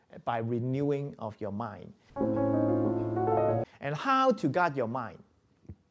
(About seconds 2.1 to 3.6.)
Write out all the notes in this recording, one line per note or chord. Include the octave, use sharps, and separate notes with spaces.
C#4
A2 C4
C#4
D#4
F4
A2
F#4
A4 F5
D#5
A#2 C#5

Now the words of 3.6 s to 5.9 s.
And how to guard your mind?